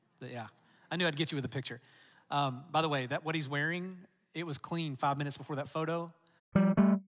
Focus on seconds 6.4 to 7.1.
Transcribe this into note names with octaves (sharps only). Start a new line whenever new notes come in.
F3 G3
G3 A3